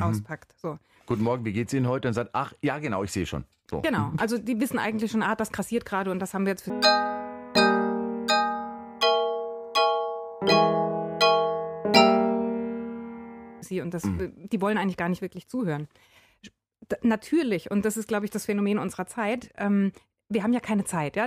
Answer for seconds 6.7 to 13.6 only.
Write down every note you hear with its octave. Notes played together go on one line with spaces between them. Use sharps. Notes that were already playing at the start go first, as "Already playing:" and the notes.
Already playing: G#3 B3
D#5 G#5 D#6 G6
G3 A#3 D#5 G#5 D#6 G6
D#5 G#5 D#6 G6
A#4 E5 G#5 C#6
A#4 E5 G#5 C#6
G3
E3 G#3 A#4 E5 G#5 C#6
A#4 E5 G#5 C#6
G#3
G3 A#3 E5 G5 A#5 E6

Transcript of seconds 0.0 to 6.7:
auspackt. So. Guten Morgen, wie geht's Ihnen heute? Und sagt, ach, ja, genau, ich sehe schon. So. Genau. Also die wissen eigentlich schon, ah, das kassiert gerade und das haben wir jetzt für